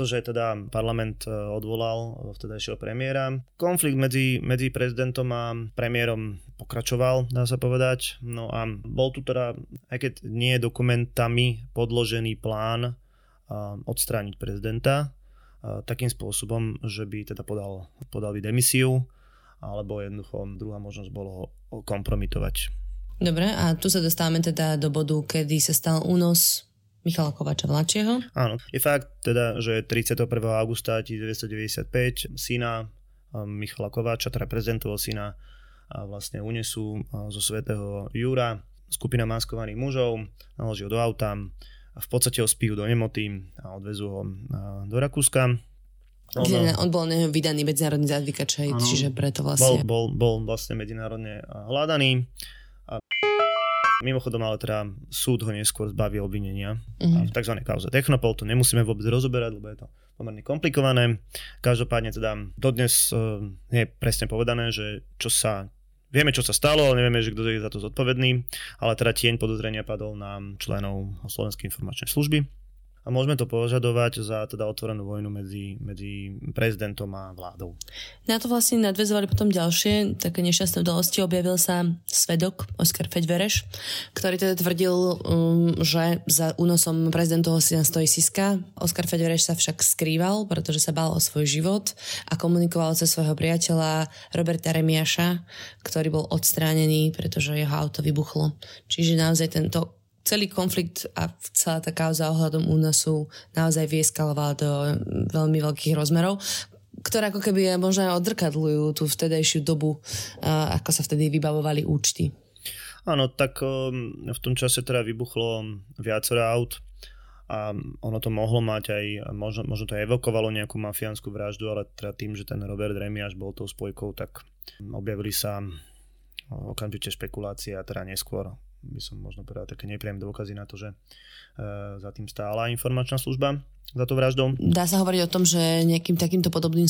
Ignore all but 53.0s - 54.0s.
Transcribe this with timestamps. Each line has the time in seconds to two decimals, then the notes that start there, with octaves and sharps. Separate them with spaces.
53.11 C7 D7 F#7
53.23 G#4
53.39 E5 E6
53.56 D6
53.84 C#6 E6 G6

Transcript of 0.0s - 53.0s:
to, že teda parlament e, odvolal vtedajšieho premiéra. Konflikt medzi, medzi prezidentom a premiérom pokračoval, dá sa povedať. No a bol tu teda, aj keď nie dokumentami podložený plán odstrániť prezidenta, takým spôsobom, že by teda podal, podal by demisiu, alebo jednoducho druhá možnosť bolo kompromitovať. Dobre, a tu sa dostávame teda do bodu, kedy sa stal únos Michala Kovača mladšieho. Áno, je fakt teda, že 31. augusta 1995 syna Michala Kováča, teda prezidentovho syna, vlastne unesú zo svätého Júra skupina maskovaných mužov, naložil do auta, v podstate ho spijú do nemoty a odvezú ho do Rakúska. On, on bol vydaný medzinárodný zadvíkač, čiže preto vlastne... Bol, bol, bol vlastne medzinárodne hľadaný. A